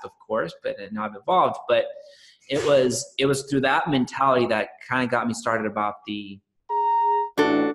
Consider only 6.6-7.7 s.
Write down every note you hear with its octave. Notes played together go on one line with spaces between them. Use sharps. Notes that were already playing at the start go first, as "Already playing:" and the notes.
G#4 A#5
A1 D4 F#4 A4